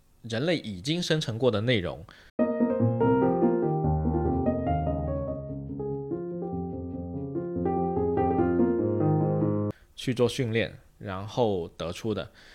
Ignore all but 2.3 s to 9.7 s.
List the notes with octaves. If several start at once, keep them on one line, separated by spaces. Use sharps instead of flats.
A#3 D#5
A#3
C5
A#2
C2 A#4
F3 G4
A#3 F4
D#3 G4
D#2
A#3
F4
F1 G4
A#3 D#5
D#2 F5
C#2 D#5
C#2 C#5
C#2 D#5
C#2
C#2
G#4
C#3
F3 F4
F3
G4
F2
F2
F2
C#3
F3 F4
F2
G4
F3
F2 G#4
F2 G4
G4
F2 F4
A#3 F4
G#2
D#3
G#2
G#2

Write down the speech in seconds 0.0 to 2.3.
人类已经生成过的内容